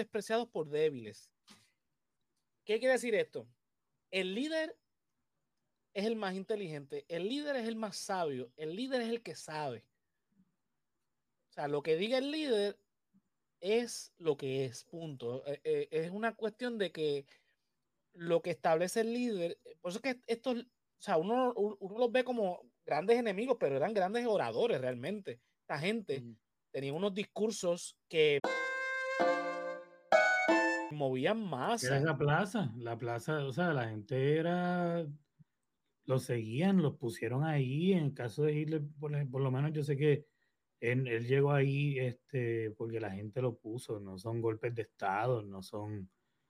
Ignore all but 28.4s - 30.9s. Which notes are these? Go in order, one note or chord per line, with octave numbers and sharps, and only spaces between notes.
B4 C5
F3 D4
D#5 E5 F#5 G#5
E4 C5 A5